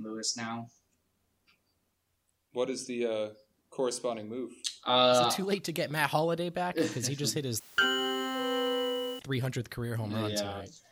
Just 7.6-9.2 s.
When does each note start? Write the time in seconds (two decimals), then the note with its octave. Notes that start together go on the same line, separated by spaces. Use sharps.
7.78 C4 G4 F6 G6 F#7
8.36 B4